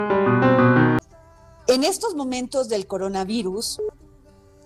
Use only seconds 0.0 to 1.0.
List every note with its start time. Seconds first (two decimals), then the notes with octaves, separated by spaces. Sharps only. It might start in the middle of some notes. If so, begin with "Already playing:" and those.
Already playing: G#3
0.10 G3
0.26 B2
0.42 C4
0.58 B2
0.76 D#3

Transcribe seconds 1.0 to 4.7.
En estos momentos del coronavirus,